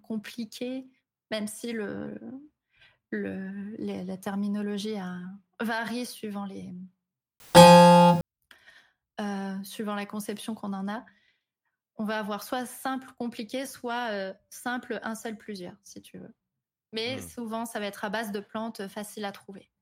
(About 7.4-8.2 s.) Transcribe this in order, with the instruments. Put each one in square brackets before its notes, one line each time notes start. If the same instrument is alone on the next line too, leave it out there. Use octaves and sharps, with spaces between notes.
[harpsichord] F3 G#5